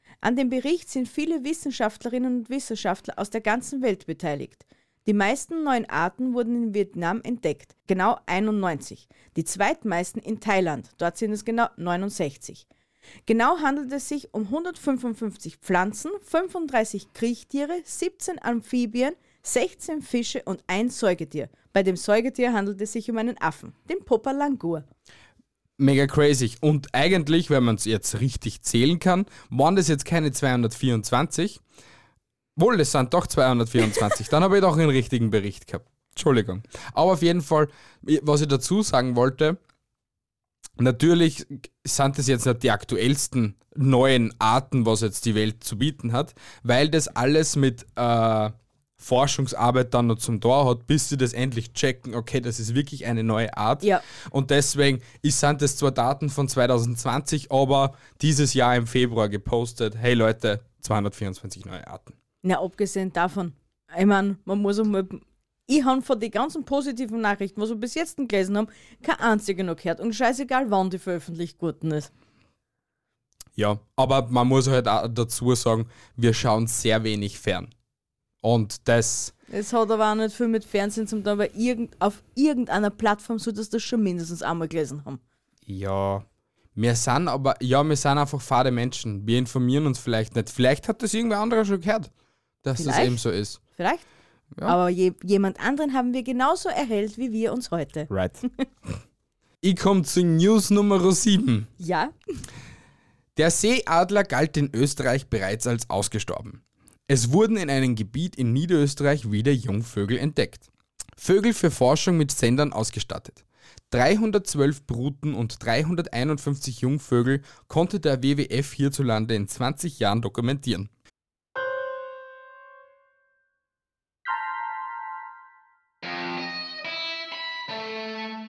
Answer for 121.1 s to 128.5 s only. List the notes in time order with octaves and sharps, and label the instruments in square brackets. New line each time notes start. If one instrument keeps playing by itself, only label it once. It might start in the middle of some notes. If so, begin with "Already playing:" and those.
[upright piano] C5 C#5 F#6 G6
[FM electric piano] A5 A#5 C6 F6 G6 B6
[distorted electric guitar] F2
D#5
E4
B5
A3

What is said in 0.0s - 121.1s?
An dem Bericht sind viele Wissenschaftlerinnen und Wissenschaftler aus der ganzen Welt beteiligt. Die meisten neuen Arten wurden in Vietnam entdeckt, genau 91. Die zweitmeisten in Thailand, dort sind es genau 69. Genau handelt es sich um 155 Pflanzen, 35 Kriechtiere, 17 Amphibien, 16 Fische und ein Säugetier. Bei dem Säugetier handelt es sich um einen Affen, den Popalangur. Mega crazy. Und eigentlich, wenn man es jetzt richtig zählen kann, waren das jetzt keine 224. Wohl, es sind doch 224. Dann habe ich doch einen richtigen Bericht gehabt. Entschuldigung. Aber auf jeden Fall, was ich dazu sagen wollte, natürlich sind das jetzt nicht die aktuellsten neuen Arten, was jetzt die Welt zu bieten hat, weil das alles mit äh, Forschungsarbeit dann noch zum Tor hat, bis sie das endlich checken, okay, das ist wirklich eine neue Art. Ja. Und deswegen ist, sind das zwar Daten von 2020, aber dieses Jahr im Februar gepostet, hey Leute, 224 neue Arten. Na, abgesehen davon, ich meine, man muss auch mal. Ich habe von den ganzen positiven Nachrichten, was wir bis jetzt gelesen haben, keine einzige noch gehört. Und scheißegal, wann die veröffentlicht wurden ist. Ja, aber man muss halt auch dazu sagen, wir schauen sehr wenig fern. Und das. Es hat aber auch nicht viel mit Fernsehen zu tun, aber irgend, auf irgendeiner Plattform solltest du das schon mindestens einmal gelesen haben. Ja. Wir sind aber, ja, wir sind einfach fade Menschen. Wir informieren uns vielleicht nicht. Vielleicht hat das irgendwer anderer schon gehört, dass das Vielleicht. eben so ist. Vielleicht? Ja. Aber je, jemand anderen haben wir genauso erhellt wie wir uns heute. Right. ich komme zu News Nummer 7. Ja? Der Seeadler galt in Österreich bereits als ausgestorben. Es wurden in einem Gebiet in Niederösterreich wieder Jungvögel entdeckt. Vögel für Forschung mit Sendern ausgestattet. 312 Bruten und 351 Jungvögel konnte der WWF hierzulande in 20 Jahren dokumentieren.